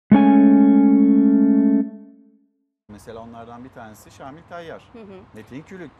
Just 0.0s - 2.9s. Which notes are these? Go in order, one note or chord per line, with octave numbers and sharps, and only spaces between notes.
G#3 A3 C#4 G#5